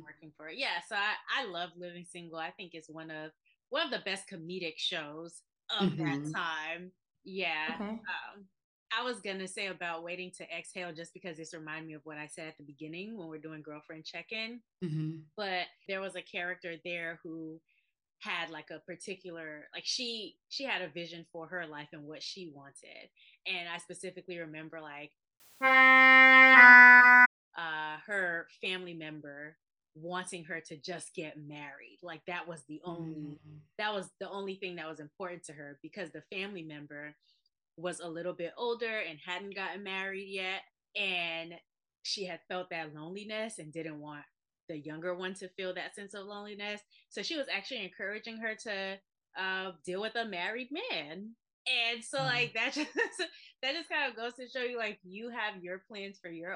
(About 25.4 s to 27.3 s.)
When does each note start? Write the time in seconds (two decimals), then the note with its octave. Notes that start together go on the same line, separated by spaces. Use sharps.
25.63 C4
26.56 B3
27.02 B3